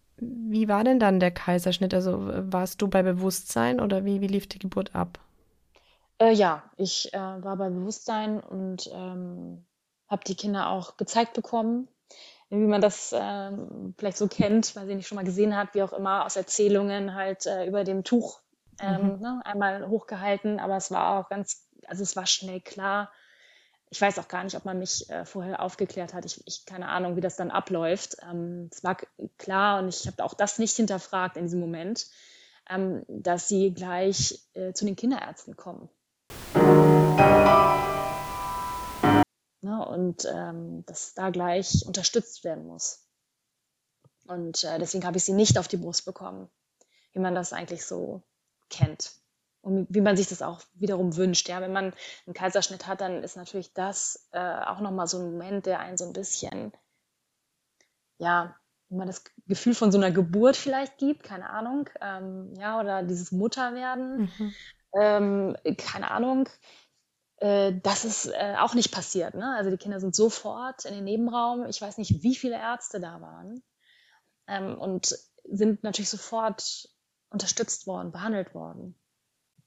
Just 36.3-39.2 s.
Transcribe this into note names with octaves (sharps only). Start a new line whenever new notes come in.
D3 D#3 F#3 G#3
D2 G3 D#5 G5 D#7
E5 G5 B5 D6
G#2 D3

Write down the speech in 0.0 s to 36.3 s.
Wie war denn dann der Kaiserschnitt? Also warst du bei Bewusstsein oder wie, wie lief die Geburt ab? Äh, ja, ich äh, war bei Bewusstsein und ähm, habe die Kinder auch gezeigt bekommen, wie man das äh, vielleicht so kennt, weil sie nicht schon mal gesehen hat, wie auch immer, aus Erzählungen halt äh, über dem Tuch ähm, mhm. ne, einmal hochgehalten. Aber es war auch ganz, also es war schnell klar, ich weiß auch gar nicht, ob man mich äh, vorher aufgeklärt hat. Ich, ich keine Ahnung, wie das dann abläuft. Ähm, es war klar und ich habe auch das nicht hinterfragt in diesem Moment, ähm, dass sie gleich äh, zu den Kinderärzten kommen